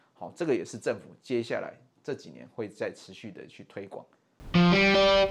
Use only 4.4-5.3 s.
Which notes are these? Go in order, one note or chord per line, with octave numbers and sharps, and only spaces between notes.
F3
G3
G4 D5